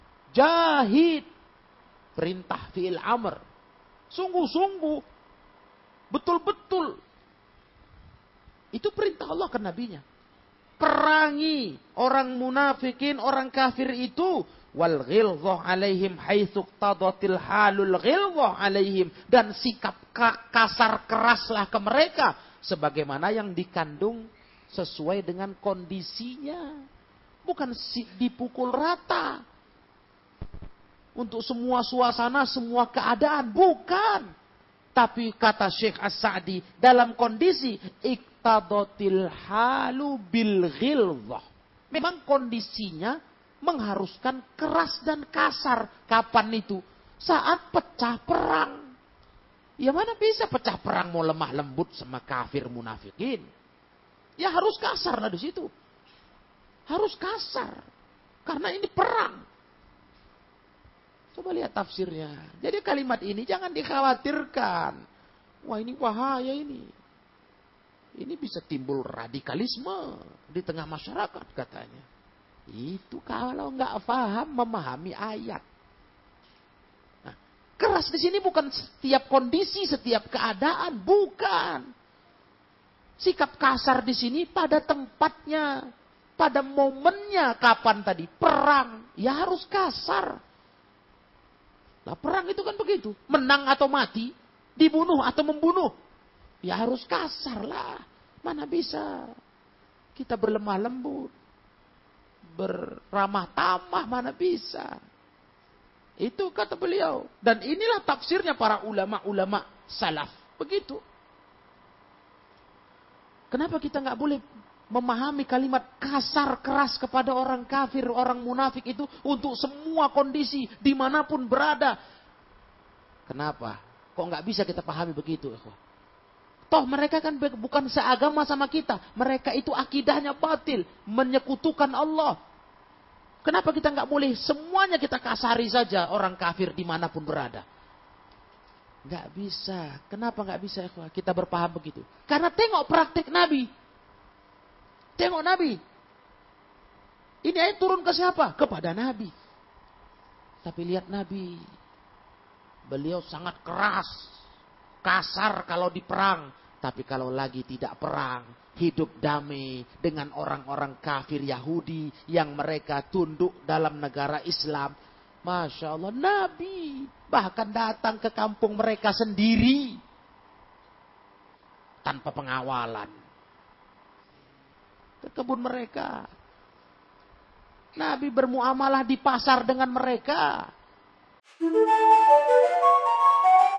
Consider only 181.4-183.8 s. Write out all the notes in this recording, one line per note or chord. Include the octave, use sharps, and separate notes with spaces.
E4
A4
A5
A5
D5
B4
F5
C#6
A#5
C#6
F#5
G5